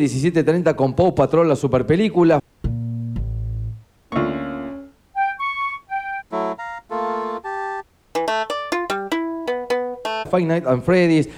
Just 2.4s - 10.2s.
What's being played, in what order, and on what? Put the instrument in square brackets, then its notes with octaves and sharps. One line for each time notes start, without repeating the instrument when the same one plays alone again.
[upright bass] A#2
A1
[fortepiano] D2 C#6 [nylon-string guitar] A#3 F4 [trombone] C#4
[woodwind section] G5
C#6
G5
[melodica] F#3 A3 E4
F5 A#5
A3 A#3 F4 A4
G4 A5
[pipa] E3
A3
D5
F4
G3
E4
B3
B3
A3